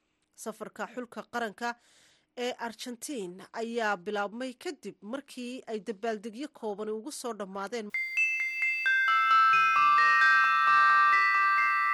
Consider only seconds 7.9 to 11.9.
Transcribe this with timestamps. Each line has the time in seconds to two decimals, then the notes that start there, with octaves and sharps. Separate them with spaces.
7.94 C7
8.17 E7
8.40 C7
8.62 C7
8.86 G6
9.08 E6
9.31 E6
9.53 D#7
9.76 D6
9.98 A#6
10.21 G6
10.44 D6
10.67 D6
10.90 D6
11.13 B6
11.34 D6
11.58 C7